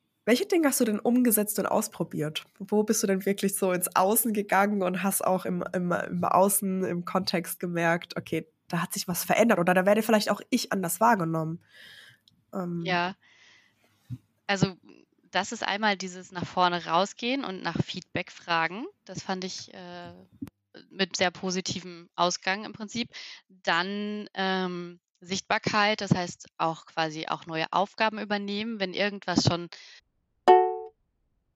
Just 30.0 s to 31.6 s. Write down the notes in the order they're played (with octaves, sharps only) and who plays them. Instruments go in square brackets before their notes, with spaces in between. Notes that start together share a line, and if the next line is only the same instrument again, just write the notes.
[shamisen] F#4 A4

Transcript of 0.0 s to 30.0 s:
Welche Dinge hast du denn umgesetzt und ausprobiert? Wo bist du denn wirklich so ins Außen gegangen und hast auch im, im, im Außen, im Kontext gemerkt, okay, da hat sich was verändert oder da werde vielleicht auch ich anders wahrgenommen? Ähm. Ja, also das ist einmal dieses nach vorne rausgehen und nach Feedback fragen. Das fand ich äh, mit sehr positivem Ausgang im Prinzip. Dann ähm, Sichtbarkeit, das heißt auch quasi auch neue Aufgaben übernehmen, wenn irgendwas schon